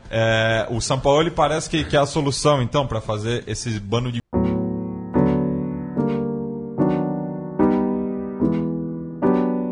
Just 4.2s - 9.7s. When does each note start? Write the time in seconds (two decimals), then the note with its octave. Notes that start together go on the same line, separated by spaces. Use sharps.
4.33 A2 F#3 B3
5.14 D3 F#3 B3
5.96 D3 G3 A#3
6.78 D#3 F#3 B3 D4 F#4
7.59 G3 B3 D#4 G4
8.40 E3 G#3 B3
9.22 F#3 B3 D4 G4